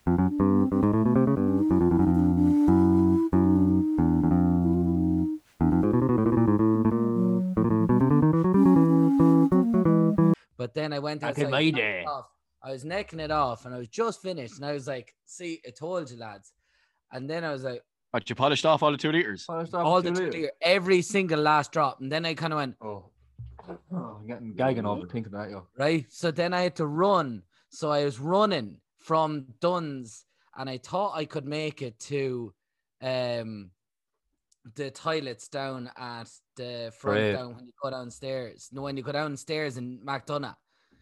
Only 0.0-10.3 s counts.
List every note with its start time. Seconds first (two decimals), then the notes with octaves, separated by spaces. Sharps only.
0.07 F2 F4
0.18 F#2 F#4
0.29 D4
0.40 G2 C4
0.51 B3
0.61 C4
0.72 G2 C4
0.83 G#2 G#3
0.93 A2 A3
1.06 B2
1.16 C3
1.27 C#3
1.37 G2 B3
1.48 C#4
1.59 D#4
1.70 F#2 E4
1.81 F2 F4
1.91 F2 E4
1.99 F#2
2.03 D#4
2.07 F2
2.15 D#4
2.19 D4
2.35 D4
2.68 F#2 E4
3.33 F#2 E4
3.45 D#4
3.56 D4
3.68 D#4
3.98 E2 D4
4.23 E2
4.31 F2
4.63 E4
4.74 F4
4.85 E4
4.96 D#4
5.61 E2 D4
5.72 F2 D#4
5.83 G#2 F4
5.92 B2 E4
6.01 C3 D#4
6.09 B2 E4
6.18 A2
6.26 A#2
6.32 B2
6.37 A#2
6.48 G#2
6.59 A2 E4
6.75 A#3
6.85 A2
6.92 A#2 A3
7.03 G#3
7.14 F#3
7.56 A2 F3
7.64 A#2
7.67 F3
7.70 A2
7.79 F3
7.89 B2 G3
8.00 C3 C#4
8.11 D3 B3
8.22 D#3
8.33 E3
8.44 F#3
8.54 G3 C#4
8.66 F#3
8.76 E3
8.87 C#4
9.20 E3
9.52 F#3 C4
9.63 A#3
9.74 F#3 A3
9.85 E3 G#3
10.18 E3 G3